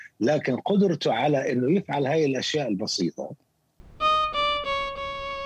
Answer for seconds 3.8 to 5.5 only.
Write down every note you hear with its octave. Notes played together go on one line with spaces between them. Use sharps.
D#5
D5
C#5
C#5